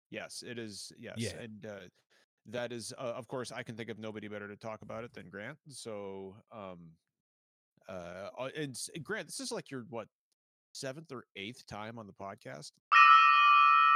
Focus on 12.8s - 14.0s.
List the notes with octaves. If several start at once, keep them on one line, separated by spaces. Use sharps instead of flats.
D6 E6 F6 A#6 D#7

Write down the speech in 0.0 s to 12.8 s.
Yes, it is. Yes, Yeah. and uh, that is, uh, of course, I can think of nobody better to talk about it than Grant. So, um, uh, uh, and Grant, this is like your what seventh or eighth time on the podcast.